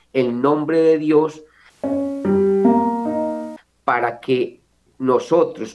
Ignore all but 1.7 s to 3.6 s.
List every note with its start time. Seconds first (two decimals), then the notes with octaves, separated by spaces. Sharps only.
1.84 C#4
2.25 G3
2.65 A#3
3.05 D#4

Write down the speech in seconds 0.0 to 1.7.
El nombre de Dios